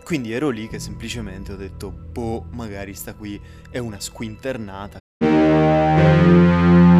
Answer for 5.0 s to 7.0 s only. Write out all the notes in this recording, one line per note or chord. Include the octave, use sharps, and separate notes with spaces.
D#2 D#3
F2 F3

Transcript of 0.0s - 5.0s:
Quindi quindi ero lì che semplicemente ho detto, boh, magari sta qui è una squinternata